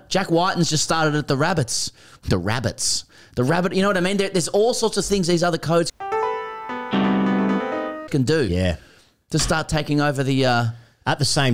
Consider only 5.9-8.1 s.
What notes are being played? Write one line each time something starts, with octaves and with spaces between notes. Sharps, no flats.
G4
A4
B4
B3
G3 A3 C4 D#4 F#4
B3
B3
A3
B3
C4
D#4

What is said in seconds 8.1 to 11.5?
can do. Yeah. to start taking over the. Uh, At the same